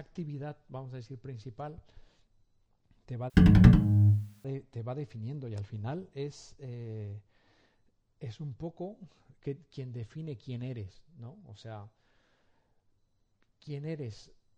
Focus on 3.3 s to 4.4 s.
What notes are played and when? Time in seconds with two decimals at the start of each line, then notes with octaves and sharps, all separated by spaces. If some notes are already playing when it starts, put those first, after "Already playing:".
3.37 F2
3.46 G#2
3.55 F#2
3.64 A#2
3.73 G#2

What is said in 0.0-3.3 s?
actividad, vamos a decir, principal, te va,